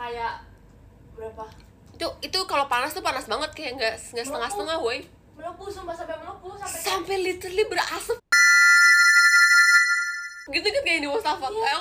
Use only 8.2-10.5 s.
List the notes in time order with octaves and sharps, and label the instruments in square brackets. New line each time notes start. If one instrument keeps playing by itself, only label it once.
[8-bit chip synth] F6 A6 B6